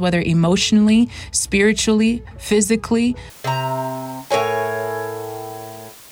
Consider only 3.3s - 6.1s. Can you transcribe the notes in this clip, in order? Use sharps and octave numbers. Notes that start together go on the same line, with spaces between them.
C3 A#5
A2 A#4 C#5 G#5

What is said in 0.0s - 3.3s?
whether emotionally, spiritually, physically,